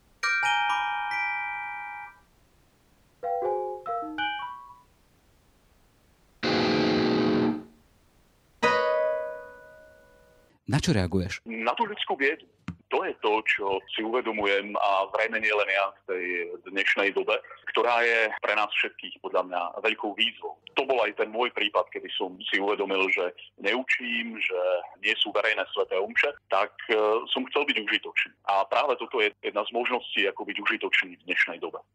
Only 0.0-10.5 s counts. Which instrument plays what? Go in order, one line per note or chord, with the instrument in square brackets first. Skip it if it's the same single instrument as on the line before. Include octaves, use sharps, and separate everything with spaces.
[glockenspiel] D6 F6 G6 A#6 D7
G#5 A#5 A#6 D#7 G7
B5 D6
B6 D7
[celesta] B4 F5 G5
F#4 G#4 C5 G#5
A#4 F5 E6
D#4
G#5 F#6 G6 D7 F#7 G7
B5 C#6
[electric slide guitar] A#3 D#4 F#4 G#4 B4 C5
[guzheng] B4 C#5 D#5 B5